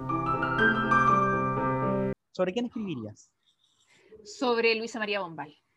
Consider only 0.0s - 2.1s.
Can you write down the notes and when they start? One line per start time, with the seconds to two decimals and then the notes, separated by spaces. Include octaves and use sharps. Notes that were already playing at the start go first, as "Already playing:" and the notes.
Already playing: C3
0.09 E3 D6
0.26 E6
0.34 C3
0.42 F6
0.58 A3 G6
0.75 E6
0.83 C3
0.91 D6
1.08 G3 D6
1.32 C3
1.57 C3
1.82 G3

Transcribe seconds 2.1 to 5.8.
¿sobre quién escribirías? Sobre Luisa María Bombal.